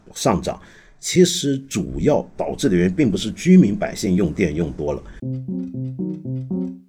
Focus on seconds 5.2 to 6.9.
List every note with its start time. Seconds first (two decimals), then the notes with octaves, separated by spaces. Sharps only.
5.22 C3
5.48 F#3 C4
5.74 C3
5.99 D#3 F#3
6.25 C3
6.50 F#3 C4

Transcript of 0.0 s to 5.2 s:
上涨，其实主要导致的原因并不是居民百姓用电用多了。